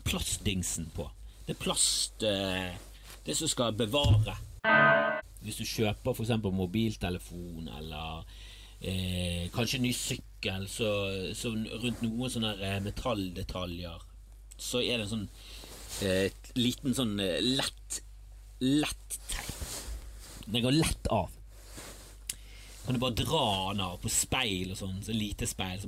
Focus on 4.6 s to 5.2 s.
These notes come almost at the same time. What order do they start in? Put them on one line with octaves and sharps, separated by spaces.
A3 D#4 D3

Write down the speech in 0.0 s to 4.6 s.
plastdingsen på. Det er plast eh, Det som skal bevare.